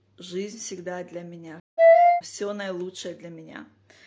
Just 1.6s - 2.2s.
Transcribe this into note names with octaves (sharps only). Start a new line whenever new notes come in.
E5
F5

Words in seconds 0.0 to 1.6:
Жизнь всегда для меня.